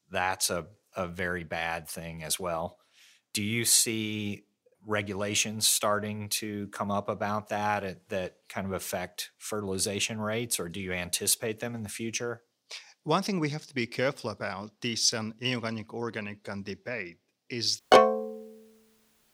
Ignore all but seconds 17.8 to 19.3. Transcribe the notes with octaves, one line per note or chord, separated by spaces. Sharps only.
A3 C5 F#5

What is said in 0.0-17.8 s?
That's a, a very bad thing as well. Do you see regulations starting to come up about that that kind of affect fertilization rates, or do you anticipate them in the future? One thing we have to be careful about this um, inorganic organic um, debate is